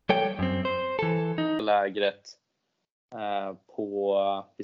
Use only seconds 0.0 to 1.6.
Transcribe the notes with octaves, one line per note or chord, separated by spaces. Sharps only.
G3 A4 C#5 G5
F#2 C4
C5
E3 A4
D#4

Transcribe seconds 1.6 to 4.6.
lägret på, vi